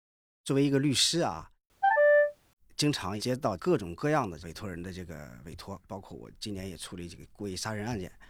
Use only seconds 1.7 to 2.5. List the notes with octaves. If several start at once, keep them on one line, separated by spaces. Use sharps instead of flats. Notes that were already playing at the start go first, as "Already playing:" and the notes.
G5
A5
D5